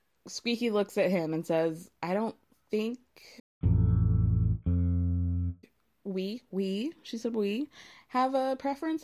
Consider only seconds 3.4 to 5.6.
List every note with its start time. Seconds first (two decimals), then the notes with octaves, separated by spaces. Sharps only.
3.63 A1 F2
4.66 F2